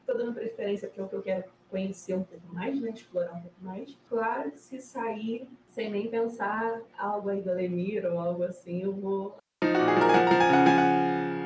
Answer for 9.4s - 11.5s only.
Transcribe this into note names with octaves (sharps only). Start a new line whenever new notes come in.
F3 D#4
F#4
A#2
G#4
F3 A#4
G#5
F3 F#5
F3 A#5
G#5
C#3 F#5
F3 G#5
F#5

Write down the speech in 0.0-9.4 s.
Estou dando preferência porque é o que eu quero conhecer um pouco mais, né? Explorar um pouco mais. Claro, se sair sem nem pensar algo aí do Lemir ou algo assim, eu vou